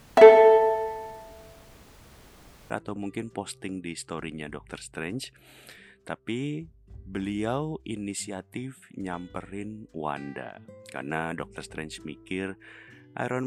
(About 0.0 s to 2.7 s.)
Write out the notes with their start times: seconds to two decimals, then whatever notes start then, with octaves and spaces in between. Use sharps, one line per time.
0.17 A4 E5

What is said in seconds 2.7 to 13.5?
atau mungkin posting di storynya Doctor Strange. Tapi beliau inisiatif nyamperin Wanda karena Doctor Strange mikir Iron